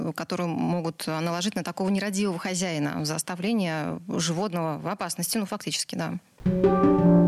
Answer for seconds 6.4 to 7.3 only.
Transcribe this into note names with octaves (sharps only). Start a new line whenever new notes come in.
F#3
G4
D4
F3